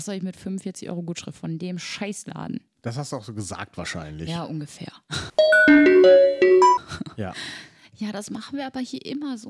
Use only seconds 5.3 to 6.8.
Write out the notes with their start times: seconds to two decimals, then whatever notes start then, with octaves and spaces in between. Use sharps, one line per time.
5.39 D#5
5.52 F#6
5.68 D4
5.86 F#4
6.04 C#5
6.42 F#4
6.62 B5